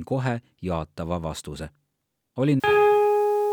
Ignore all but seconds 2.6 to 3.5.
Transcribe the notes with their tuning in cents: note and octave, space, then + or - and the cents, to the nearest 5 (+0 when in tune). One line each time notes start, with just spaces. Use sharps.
G#4 +0 G#5 +0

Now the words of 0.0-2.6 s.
kohe jaatava vastuse. olin